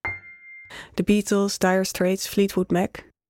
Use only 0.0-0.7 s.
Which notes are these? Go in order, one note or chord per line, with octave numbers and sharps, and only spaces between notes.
C7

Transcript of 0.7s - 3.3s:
The Beatles, Dire Straits, Fleetwood Mac.